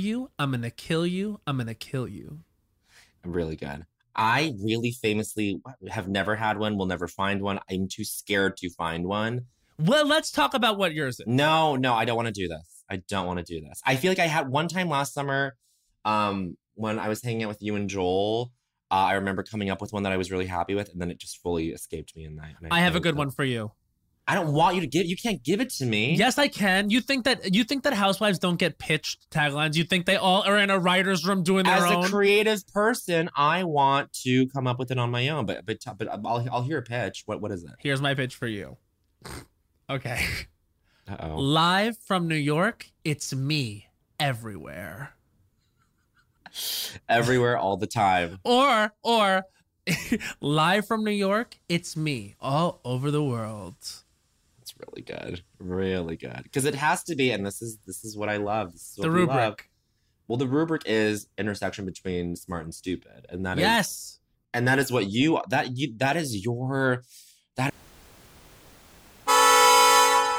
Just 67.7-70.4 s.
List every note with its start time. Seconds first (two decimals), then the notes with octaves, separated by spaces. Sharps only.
69.29 C#4 A4 B4